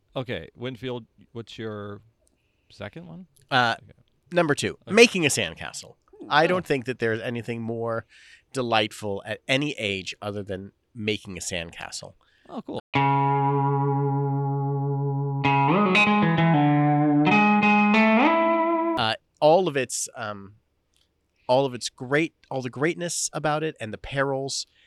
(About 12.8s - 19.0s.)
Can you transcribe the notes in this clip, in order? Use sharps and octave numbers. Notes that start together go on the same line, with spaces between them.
C#3
C#3
G#3
F#3
G#3
G#3
E3
E3
D3
F#3
G#3
G#3
A3
E4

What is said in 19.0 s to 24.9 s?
Uh, all of its, um, all of its great, all the greatness about it, and the perils,